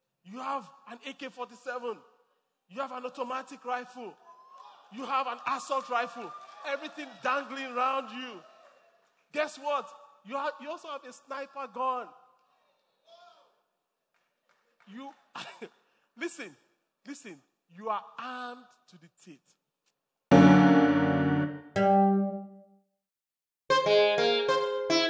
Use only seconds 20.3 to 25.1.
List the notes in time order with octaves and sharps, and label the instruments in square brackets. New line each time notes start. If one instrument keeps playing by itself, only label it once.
[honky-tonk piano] F#2 D3 F#3 A#3 C#4 D4
[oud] G3
[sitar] C5
G#3
A#3
C5
E4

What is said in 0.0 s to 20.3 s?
you have an AK 47, you have an automatic rifle, you have an assault rifle, everything dangling around you. Guess what? You, have, you also have a sniper gun. You, listen, listen, you are armed to the teeth.